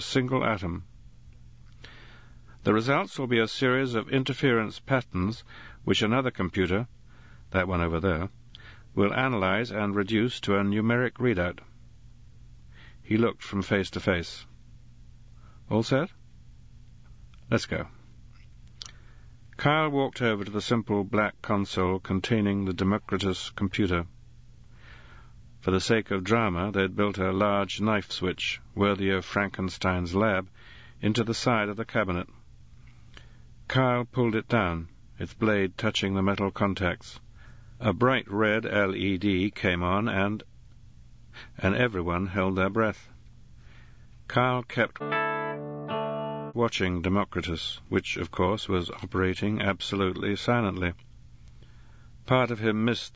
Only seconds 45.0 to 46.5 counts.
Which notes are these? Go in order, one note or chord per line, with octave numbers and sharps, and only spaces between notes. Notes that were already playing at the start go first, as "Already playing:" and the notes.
Already playing: D2 D3 A3 D4
E4 A4
D2 D3 A3 D4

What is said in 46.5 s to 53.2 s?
watching Democritus, which, of course, was operating absolutely silently. Part of him missed